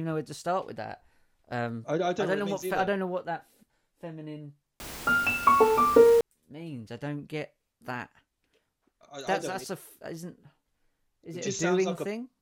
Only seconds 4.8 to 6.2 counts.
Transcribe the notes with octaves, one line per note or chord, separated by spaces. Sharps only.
F6
E7
C#6
A4
D6
A#4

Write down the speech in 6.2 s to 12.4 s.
means. I don't get that. I- That's that's a f- isn't. Is It it, just a doing like a- thing?